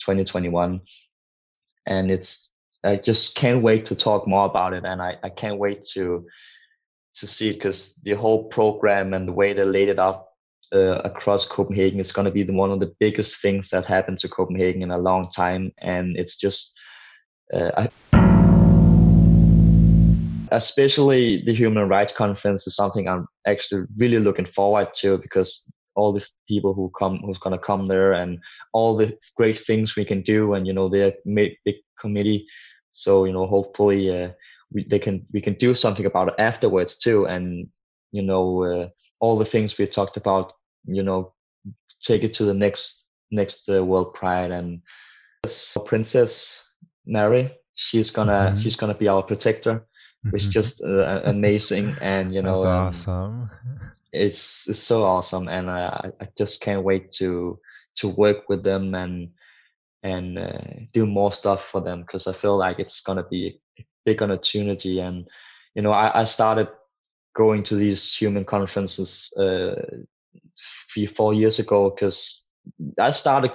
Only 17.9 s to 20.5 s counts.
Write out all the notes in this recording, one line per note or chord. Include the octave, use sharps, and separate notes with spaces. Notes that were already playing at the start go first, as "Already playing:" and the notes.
A1 G2 F#3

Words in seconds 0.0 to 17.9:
2021. And it's, I just can't wait to talk more about it. And I, I can't wait to, to see it because the whole program and the way they laid it out uh, across Copenhagen is going to be the, one of the biggest things that happened to Copenhagen in a long time. And it's just, uh,